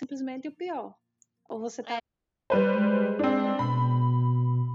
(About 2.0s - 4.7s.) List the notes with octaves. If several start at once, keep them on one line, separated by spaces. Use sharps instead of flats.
G3 B4 C5
G#3
C4 D4
B2 B5